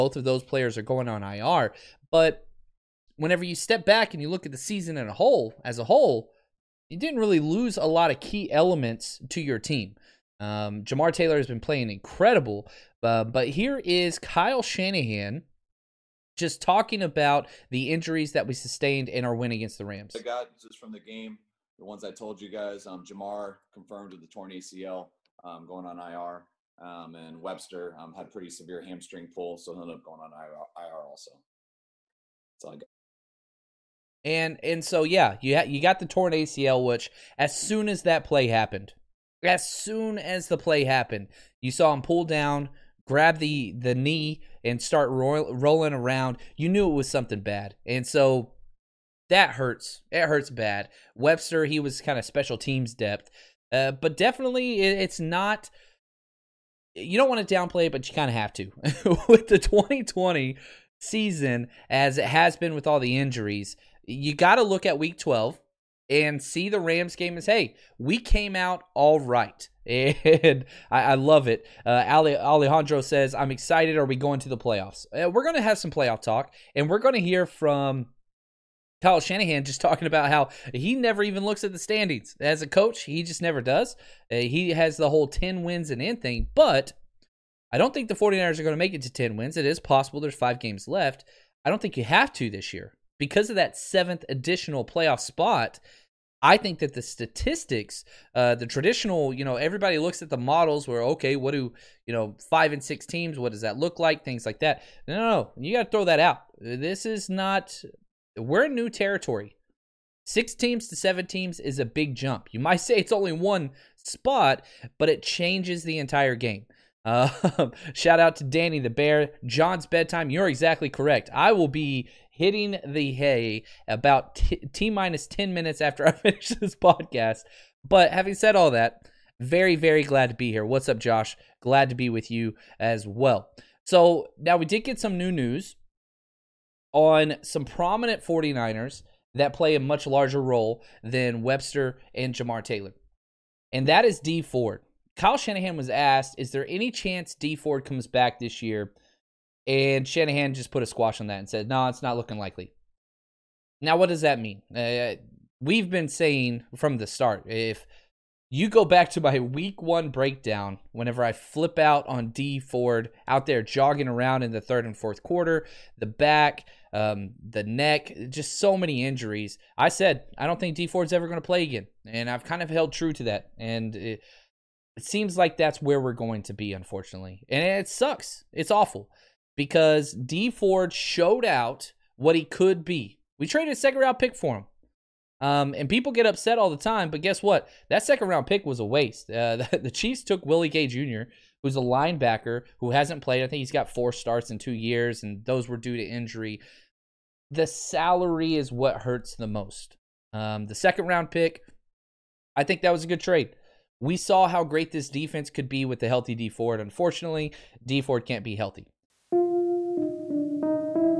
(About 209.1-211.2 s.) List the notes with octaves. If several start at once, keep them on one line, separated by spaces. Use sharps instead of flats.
F4
D#4
D4
D#4
E4